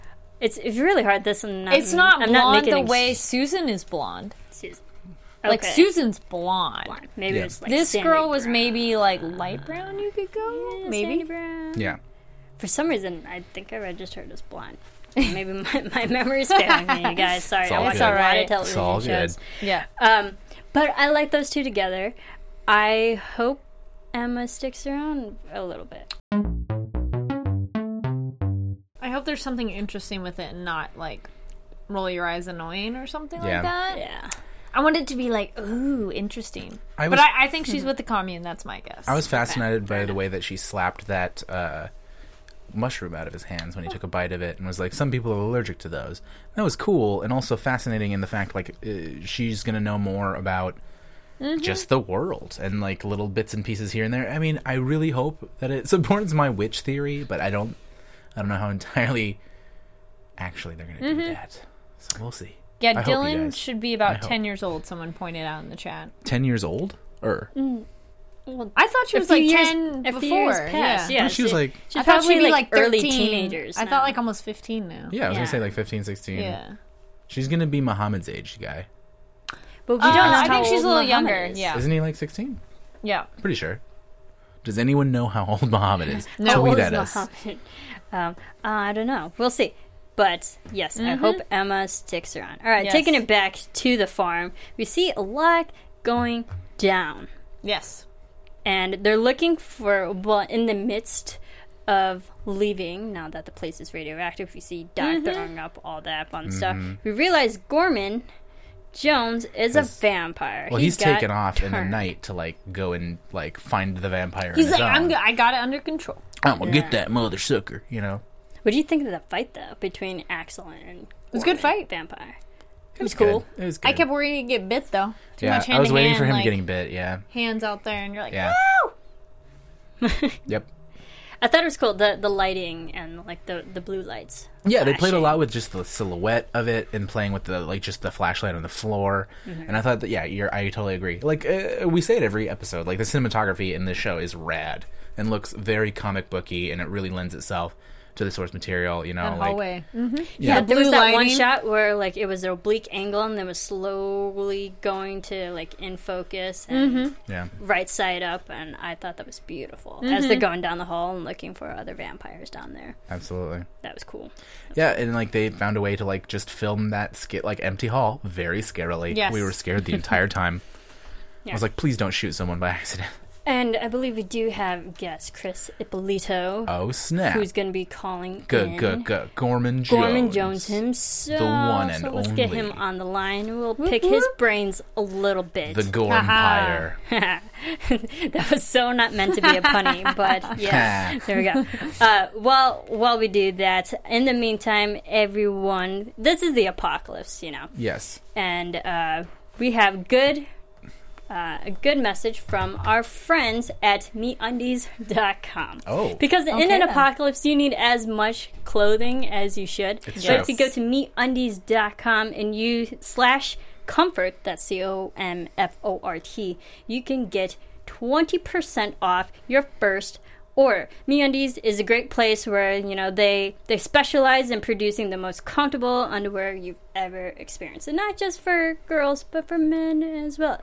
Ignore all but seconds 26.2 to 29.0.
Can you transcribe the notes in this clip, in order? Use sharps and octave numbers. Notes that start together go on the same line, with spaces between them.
G#3
A#1
A2
B1
B2
C#4
G2
A3
C3
G2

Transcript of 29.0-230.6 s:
I hope there's something interesting with it and not like roll your eyes annoying or something Yeah. like that. Yeah. I want it to be like, ooh, interesting. I but I, I think she's with the commune. That's my guess. I was fascinated by the way that she slapped that uh, mushroom out of his hands when he took a bite of it, and was like, "Some people are allergic to those." That was cool, and also fascinating in the fact like uh, she's gonna know more about mm-hmm. just the world and like little bits and pieces here and there. I mean, I really hope that it supports my witch theory, but I don't, I don't know how entirely actually they're gonna do mm-hmm. that. So we'll see. yeah, I Dylan should be about 10 years old, someone pointed out in the chat. Ten years old, or I thought she A was few like years- 10 a before. few years past, yeah. yeah. she was like, She's I thought probably she'd be like, like early 13. teenagers. I thought like almost 15 now. yeah, I was gonna say like 15, 16. Yeah. She's gonna be Muhammad's age guy. but we Uh, don't know I how think she's a little Muhammad younger, is. yeah. Isn't he like 16? Yeah. Pretty sure. Does anyone know how old Muhammad is? No. How old Tweet is at us. Muhammad? Um, I don't know. We'll see. But yes, I hope Emma sticks around. All right, Yes. taking it back to the farm, we see a lot going down. Yes. And they're looking for well in the midst of leaving now that the place is radioactive we see Doc mm-hmm. throwing up all that fun stuff mm-hmm. we realize gorman jones is a vampire Well, He he's taken off in the night to like go and like find the vampire. He's like, I'm own. I got it under control. Oh, I'm gonna Yeah. get that mother sucker. You know. what do you think of the fight though between axel and it was a good fight. vampire It was cool. Good. It was good. I kept worrying to get bit though. Too yeah, much hand I was waiting hand, for him like, getting bit. Yeah. hands out there, and you're like, Yeah. "Woo!" Yep. i thought it was cool the the lighting and like the the blue lights Yeah, they played a lot with just the silhouette of it and playing with the like just the flashlight on the floor. Mm-hmm. And I thought that yeah, you're I totally agree. Like uh, we say it every episode, like the cinematography in this show is rad and looks very comic booky, and it really lends itself to the source material. You know, That like hallway. Mm-hmm. Yeah, there was blue that one shot where like it was an oblique angle and then was slowly going to like in focus and Mm-hmm. yeah, right side up, and I thought that was beautiful as Mm-hmm. they're going down the hall and looking for other vampires down there. absolutely. That was cool. Yeah, and like they found a way to like just film that skit like empty hall very scarily. Yes. We were scared the entire time. I was like, please don't shoot someone by accident. And I believe we do have guest Chris Ippolito, Oh snap! who's going to be calling good, in. good, good. Gorman Jones. Gorman Jones himself. The one and so let's get him on the line. We'll pick his brains a little bit. The Gormpire. that was so not meant to be a punny, but yeah, there we go. Uh, while while we do that, in the meantime, everyone, this is the apocalypse, you know, yes. and uh, we have good. Uh, a good message from our friends at MeUndies.com. Oh. Because in an then. apocalypse, you need as much clothing as you should. It's so true. if you go to MeUndies.com and you slash comfort, that's C O M F O R T, you can get 20% off your first order. MeUndies is a great place where, you know, they they specialize in producing the most comfortable underwear you've ever experienced. And not just for girls, but for men as well.